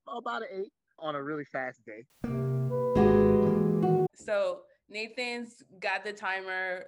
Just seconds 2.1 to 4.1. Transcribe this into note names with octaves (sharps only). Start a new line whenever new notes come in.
C3 A#3
B4
G#1 B2 G#3 F#4 G4
E3 A#3
D#3 F#4